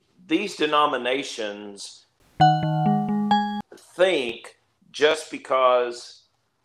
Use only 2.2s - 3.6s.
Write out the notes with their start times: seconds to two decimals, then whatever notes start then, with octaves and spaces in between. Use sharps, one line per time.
2.40 D#3 F#5
2.63 D#3
2.86 G#3
3.09 G#3
3.31 G#3 G#5